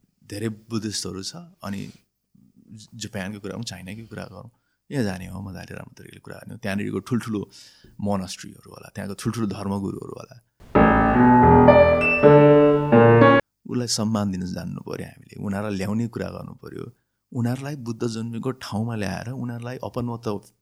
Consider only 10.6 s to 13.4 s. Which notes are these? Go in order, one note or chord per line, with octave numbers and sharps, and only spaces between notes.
A1
B2
E1
D5
E7
D3
A#2
C#4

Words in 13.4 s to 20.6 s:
उसलाई सम्मान दिन जान्नु पऱ्यो हामीले। उनीहरूलाई ल्याउने कुरा गर्नु पऱ्यो उनीहरूलाई बुद्ध जन्मेको ठाउँमा ल्याएर उनीहरूलाई अपनत्व